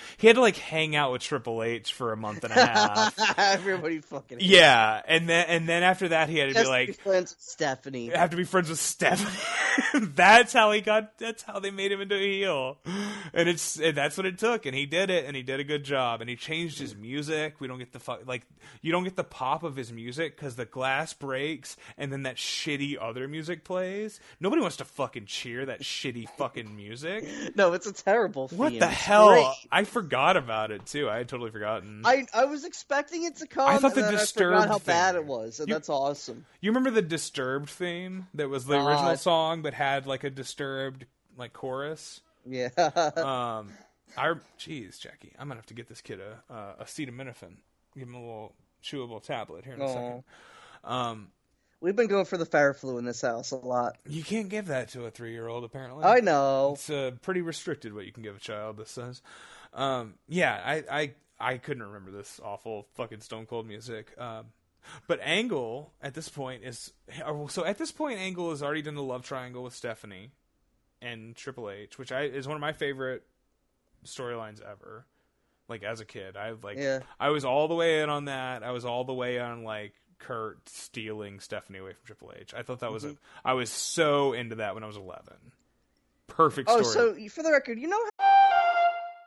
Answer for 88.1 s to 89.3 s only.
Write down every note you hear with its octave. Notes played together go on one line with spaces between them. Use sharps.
G5
F5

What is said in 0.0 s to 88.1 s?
He had to like hang out with Triple H for a month and a half. Everybody fucking. yeah, and then and then after that, he had to Just be like, be friends with Stephanie. have to be friends with Stephanie. that's how he got. That's how they made him into a heel, and it's and that's what it took. And he did it, and he did a good job. And he changed his music. We don't get the fu- like you don't get the pop of his music because the glass breaks, and then that shitty other music plays. Nobody wants to fucking cheer that shitty fucking music. No, it's a terrible. What the It's hell? great. I forgot about it too. I had totally forgotten. I I was expecting it to come. I thought the I Disturbed forgot how bad it was, and You- that's awesome. You remember the Disturbed theme that was the Uh, original song, but had like a Disturbed like chorus. Yeah. Um, I jeez, Jackie, I'm gonna have to get this kid a uh, a acetaminophen. Give him a little chewable tablet here in a second. Um, We've been going for the Fireflu in this house a lot. you can't give that to a three year old. Apparently, I know. it's uh, pretty restricted what you can give a child. This says, um, yeah, I, I I couldn't remember this awful fucking Stone Cold music. Um, but Angle at this point is so at this point Angle has already done the love triangle with Stephanie and Triple H, which I is one of my favorite storylines ever. Like as a kid, I like Yeah. I was all the way in on that. I was all the way on like Kurt stealing Stephanie away from Triple H. I thought that was a I was so into that when I was 11. Perfect Oh, so for the record, you know